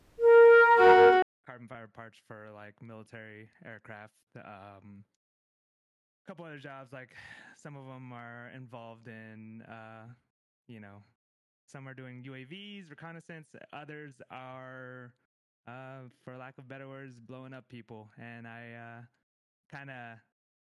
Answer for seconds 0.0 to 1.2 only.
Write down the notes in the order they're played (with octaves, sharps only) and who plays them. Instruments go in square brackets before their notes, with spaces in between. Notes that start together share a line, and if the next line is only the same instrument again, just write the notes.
[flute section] A#4
[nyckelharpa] F#4